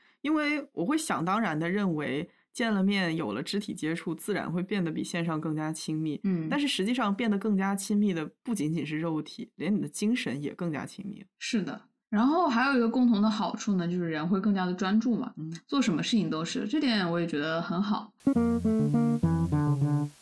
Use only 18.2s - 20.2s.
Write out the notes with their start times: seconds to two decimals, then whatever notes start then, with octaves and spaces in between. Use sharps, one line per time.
18.27 C#4
18.35 F2 A#3
18.65 A3
18.79 D3
18.94 A#3
19.23 F2 E3
19.52 D3
19.67 C#3
19.81 D3